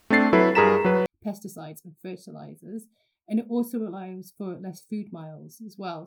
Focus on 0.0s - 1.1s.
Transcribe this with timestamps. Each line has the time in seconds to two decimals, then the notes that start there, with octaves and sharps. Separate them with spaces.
0.10 A3 C4 D4 A6 C7
0.33 F#3 E4 A4 B4
0.55 G2 G#4 A#4 A#5 B6 E7
0.84 F#3 B4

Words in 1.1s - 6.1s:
pesticides and fertilizers. And it also allows for less food miles as well.